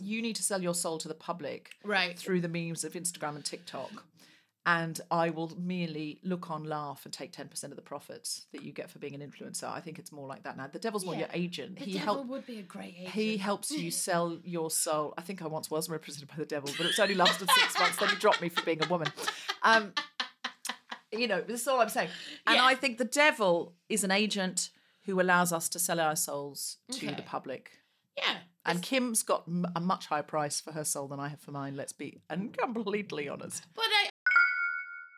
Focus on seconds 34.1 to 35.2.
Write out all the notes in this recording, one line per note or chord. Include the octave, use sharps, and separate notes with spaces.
F6 F#6 C#7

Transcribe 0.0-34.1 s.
you need to sell your soul to the public Right. through the memes of Instagram and TikTok. And I will merely look on, laugh, and take ten percent of the profits that you get for being an influencer. I think it's more like that now. The devil's more your agent. The he devil help, would be a great agent. he helps you sell your soul. I think I once was represented by the devil, but it's only lasted six months. Then he dropped me for being a woman. Um, you know, this is all I'm saying. And Yeah. I think the devil is an agent who allows us to sell our souls to Okay. the public. Yeah. And Kim's got a much higher price for her soul than I have for mine. Let's be and completely honest. But I,